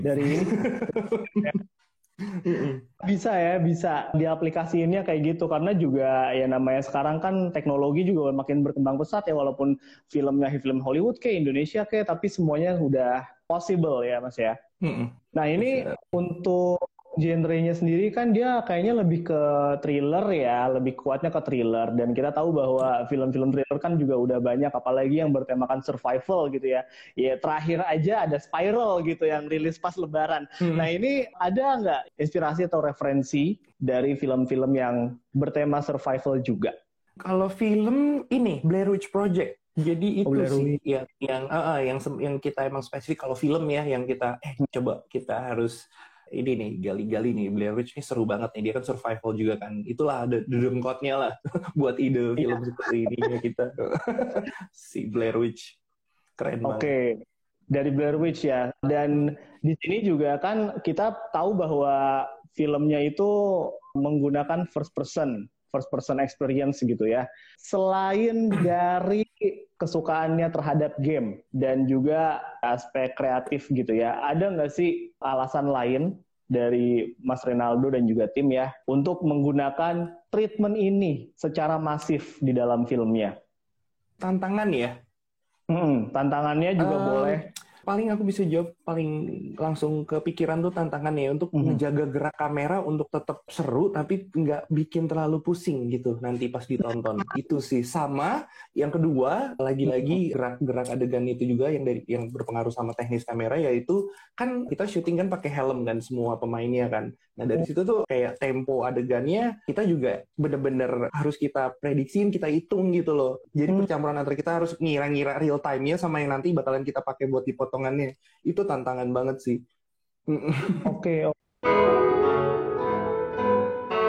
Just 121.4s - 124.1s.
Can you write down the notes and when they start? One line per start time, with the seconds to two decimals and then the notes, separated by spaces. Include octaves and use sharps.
121.63 E2 D3 G#3 B3 E4 B4
121.86 F#4
121.91 G#4
122.09 G#4
122.20 F#2 C#3 F#3 A3 C#4 A4
122.38 A4
122.57 G#4
122.76 G#2 E3 B3 A4
122.90 B4
123.04 A4
123.18 B4
123.33 G#2 F#3 B3 B4
123.90 F#3 A3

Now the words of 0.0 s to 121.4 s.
Dari bisa ya, bisa di aplikasiinnya kayak gitu. Karena juga ya namanya sekarang kan teknologi juga makin berkembang pesat ya walaupun filmnya film Hollywood kayak Indonesia kayak tapi semuanya udah possible ya Mas ya. Nah ini untuk genrenya sendiri kan dia kayaknya lebih ke thriller ya, lebih kuatnya ke thriller dan kita tahu bahwa film-film thriller kan juga udah banyak apalagi yang bertemakan survival gitu ya. Ya terakhir aja ada Spiral gitu yang rilis pas lebaran. Hmm. Nah, ini ada nggak inspirasi atau referensi dari film-film yang bertema survival juga? Kalau film ini Blair Witch Project. Jadi itu oh, sih yang yang uh, yang yang kita emang spesifik kalau film ya yang kita eh coba kita harus ini nih gali-gali nih Blair Witch ini seru banget nih dia kan survival juga kan itulah ada demkotnya lah buat ide film yeah. seperti ini ya kita si Blair Witch keren banget. Oke okay. dari Blair Witch ya dan di sini juga kan kita tahu bahwa filmnya itu menggunakan first person first person experience gitu ya. Selain dari kesukaannya terhadap game dan juga aspek kreatif gitu ya, ada nggak sih alasan lain dari Mas Ronaldo dan juga tim ya untuk menggunakan treatment ini secara masif di dalam filmnya? Tantangan ya? Hmm, tantangannya juga uh, boleh paling aku bisa jawab paling langsung ke pikiran tuh tantangannya untuk mm-hmm. menjaga gerak kamera untuk tetap seru tapi nggak bikin terlalu pusing gitu nanti pas ditonton itu sih sama yang kedua lagi-lagi mhm. gerak-gerak adegan itu juga yang dari yang berpengaruh sama teknis kamera yaitu kan kita syuting kan pakai helm kan semua pemainnya kan nah dari situ tuh kayak tempo adegannya kita juga bener-bener harus kita prediksiin kita hitung gitu loh jadi mhm. percampuran antara kita harus ngira-ngira real time-nya sama yang nanti bakalan kita pakai buat dipotong potongannya itu tantangan banget sih Oke, oke.